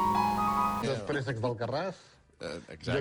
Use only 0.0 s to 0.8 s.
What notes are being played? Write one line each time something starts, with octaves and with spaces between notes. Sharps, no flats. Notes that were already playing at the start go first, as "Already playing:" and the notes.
Already playing: G#2 F#3 A#5 B5 C#6
G#5 B5
D#6
C#6
B5 D#6